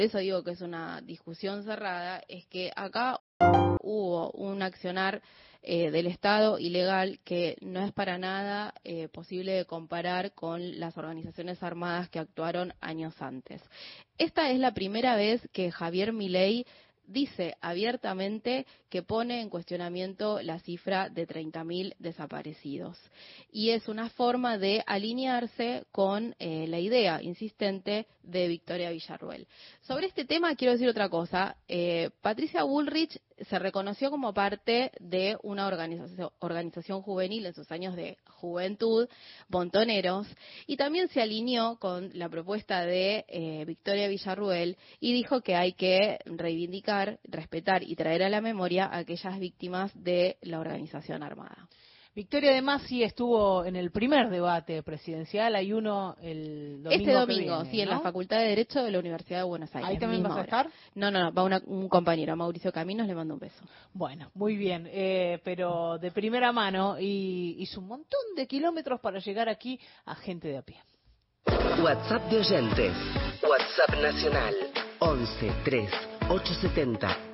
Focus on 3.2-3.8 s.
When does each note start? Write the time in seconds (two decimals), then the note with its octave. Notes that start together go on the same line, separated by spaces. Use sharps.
3.40 G2 F3 F5
3.54 G5